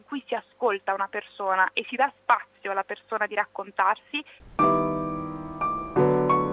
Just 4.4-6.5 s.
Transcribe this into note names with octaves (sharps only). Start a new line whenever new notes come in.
D#3 G3 B3 E4 D6
D6
D3 F#3 B3
C#6